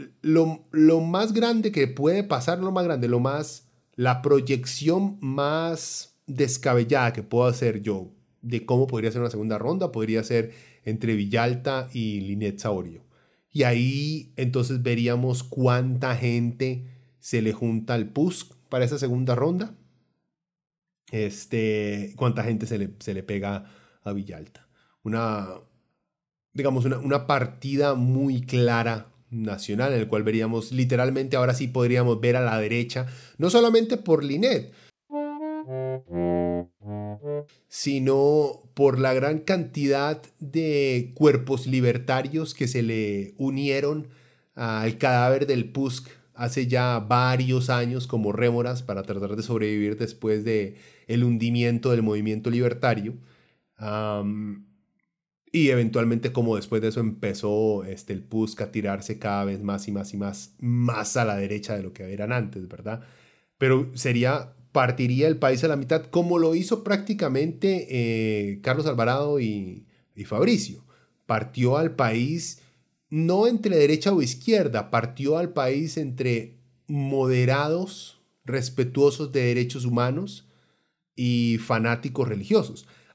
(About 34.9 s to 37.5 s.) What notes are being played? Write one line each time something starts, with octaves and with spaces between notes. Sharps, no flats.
D4
D#4
C3
F2
G#2
D3